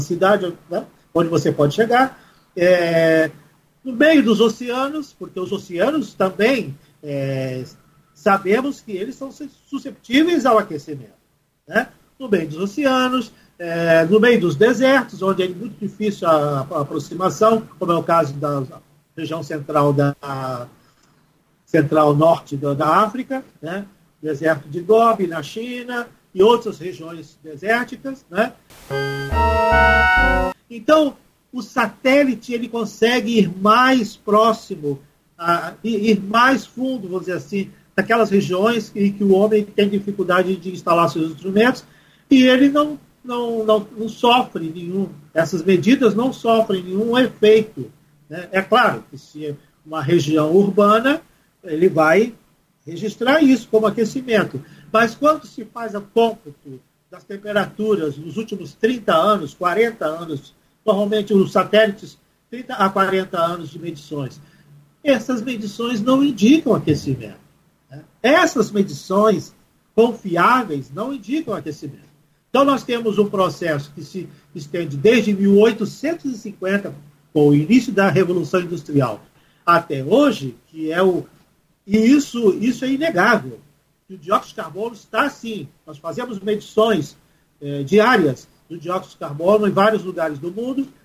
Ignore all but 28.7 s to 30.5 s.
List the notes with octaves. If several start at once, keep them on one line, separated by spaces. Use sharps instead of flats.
C#3 G#4 G6
D#2 A3 A#4 E5 A#5 E6
C#2 F#5
G1 F#3 C4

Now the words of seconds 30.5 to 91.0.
Então, o satélite ele consegue ir mais próximo, a, ir mais fundo, vamos dizer assim, daquelas regiões em que o homem tem dificuldade de instalar seus instrumentos e ele não, não, não, não sofre nenhum, essas medidas não sofrem nenhum efeito. Né? É claro que se é uma região urbana, ele vai registrar isso como aquecimento. Mas quando se faz a cômputo das temperaturas nos últimos 30 anos, 40 anos normalmente os satélites 30 a 40 anos de medições. Essas medições não indicam aquecimento. Né? Essas medições confiáveis não indicam aquecimento. Então, nós temos um processo que se estende desde 1850, com o início da Revolução Industrial, até hoje, que é o. E isso, isso é inegável. O dióxido de carbono está assim. Nós fazemos medições eh, diárias do dióxido de carbono em vários lugares do mundo,